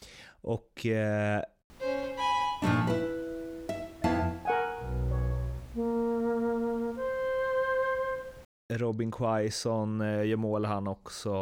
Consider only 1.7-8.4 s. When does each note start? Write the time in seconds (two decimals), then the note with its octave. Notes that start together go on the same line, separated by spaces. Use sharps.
1.80 C#4 C5
2.17 G#5 B5
2.62 A#2 F3 A3 D4
2.87 E4 B4
3.69 E5
4.04 F2 B3 E4 F5 A5
4.45 A#4 F#5 G#5
4.80 B1
5.11 C#5
5.75 A#3
6.96 C5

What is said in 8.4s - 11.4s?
Robin Quaison eh, gör mål han också.